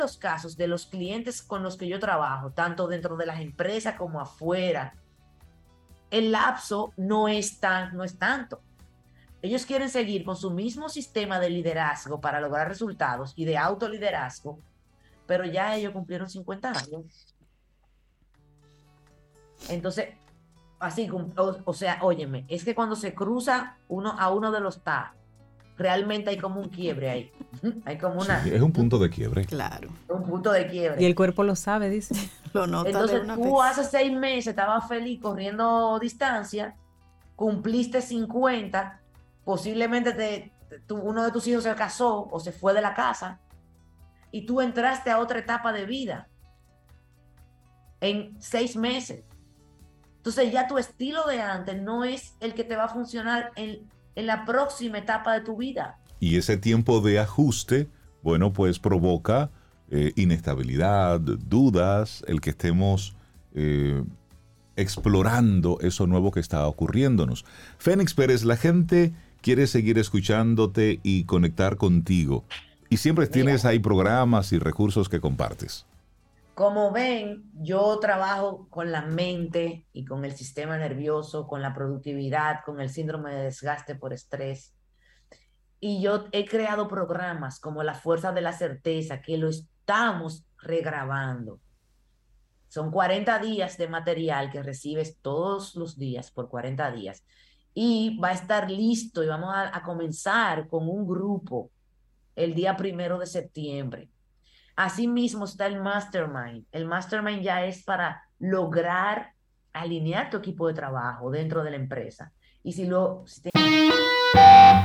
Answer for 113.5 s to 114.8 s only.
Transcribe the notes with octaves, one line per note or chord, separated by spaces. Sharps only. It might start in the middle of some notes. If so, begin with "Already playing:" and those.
D#4
B4
F#2 G5